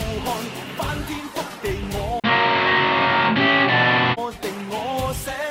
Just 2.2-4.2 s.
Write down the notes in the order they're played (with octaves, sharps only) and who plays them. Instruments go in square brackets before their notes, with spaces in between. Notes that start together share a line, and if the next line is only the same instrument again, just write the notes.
[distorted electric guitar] F#3 A#3
C#4 G4
B2 D4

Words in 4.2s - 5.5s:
定我寫，